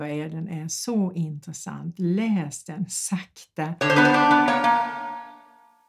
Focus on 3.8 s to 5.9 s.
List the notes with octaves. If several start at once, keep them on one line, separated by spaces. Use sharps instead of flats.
D3 C#5
C5
B3 B4
C5
D4
B3
A#3 C#5
A#3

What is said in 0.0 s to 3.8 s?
er den är så intressant. Läs den sakta